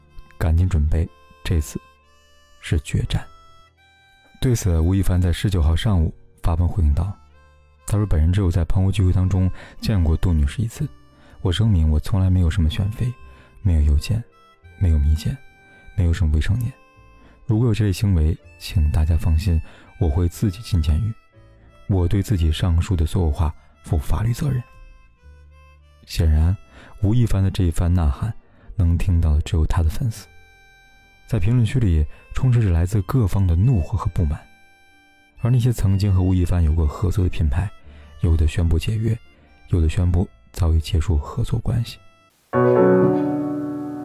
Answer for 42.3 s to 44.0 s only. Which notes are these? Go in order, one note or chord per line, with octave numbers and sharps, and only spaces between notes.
B2 C#5
B4
F#3 C#4 A4 C#5
D3